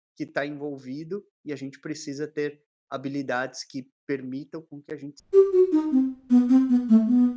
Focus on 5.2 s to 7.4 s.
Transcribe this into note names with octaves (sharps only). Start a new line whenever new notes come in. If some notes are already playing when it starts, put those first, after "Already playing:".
G4
F#4
D#4
C4
B3
C4
B3
A3
B3